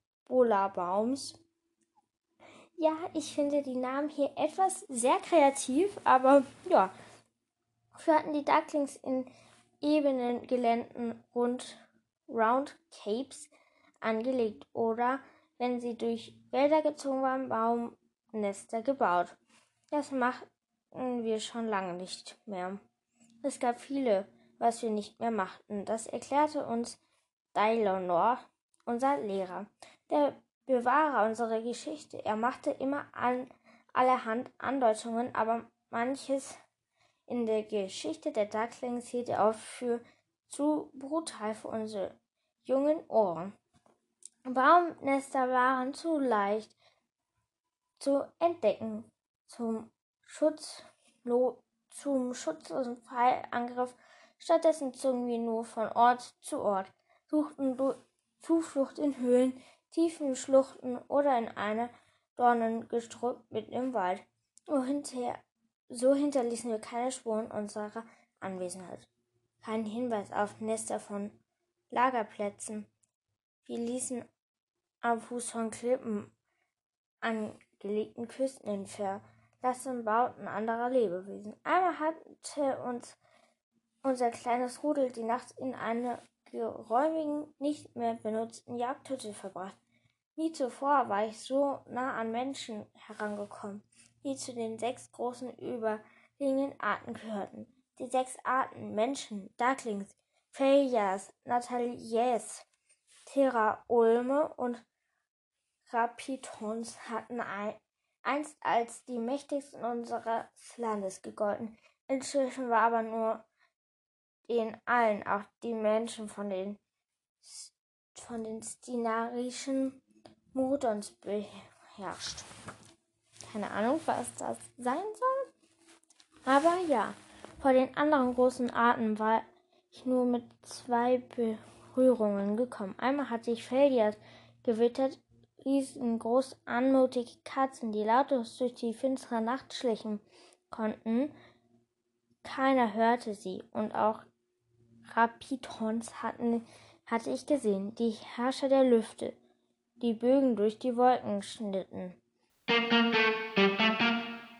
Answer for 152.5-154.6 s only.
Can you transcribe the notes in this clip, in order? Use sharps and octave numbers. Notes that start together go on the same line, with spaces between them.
A#3
A#3
A3
G3
A3
A#3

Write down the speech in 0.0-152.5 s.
Bola-Baums ja, ich finde die Namen hier etwas sehr kreativ, aber ja. Früher hatten die Ducklings in ebenen Geländen rund Round Capes angelegt oder, wenn sie durch Wälder gezogen waren, Baumnester gebaut. Das machten wir schon lange nicht mehr. Es gab viele, was wir nicht mehr machten. Das erklärte uns Dylonor, unser Lehrer. Der Bewahrer unserer Geschichte. Er machte immer an, allerhand Andeutungen, aber manches in der Geschichte der Ducklings hielt er auf für zu brutal für unsere jungen Ohren. Baumnester waren zu leicht zu entdecken. Zum Schutz, zum schutzlosen Pfeilangriff stattdessen zogen wir nur von Ort zu Ort, suchten Zuflucht in Höhlen, tiefen Schluchten oder in einer Dornengestrüpp mitten im Wald. Nur hinterher, so hinterließen wir keine Spuren unserer Anwesenheit. Keinen Hinweis auf Nester von Lagerplätzen. Wir ließen am Fuß von Klippen angelegten Küsten in verlassenen Bauten anderer Lebewesen. Einmal hatte uns unser kleines Rudel die Nacht in geräumigen, nicht mehr benutzten Jagdhütte verbracht. Nie zuvor war ich so nah an Menschen herangekommen, die zu den sechs großen überliegenden Arten gehörten. Die sechs Arten Menschen, Ducklings, Fayas, Natalies, Terra Ulme und Rapitons hatten ein, einst als die mächtigsten unseres Landes gegolten. Inzwischen war aber nur den allen, auch die Menschen von den von den stinarischen Mordons beherrscht. Keine Ahnung, was das sein soll. Aber ja, vor den anderen großen Arten war ich nur mit zwei Berührungen gekommen. Einmal hatte ich Felias gewittert, riesengroß anmutige Katzen, die lautlos durch die finstere Nacht schlichen konnten. Keiner hörte sie und auch Rapitons hatten, hatte ich gesehen, die Herrscher der Lüfte, die Bögen durch die Wolken schnitten.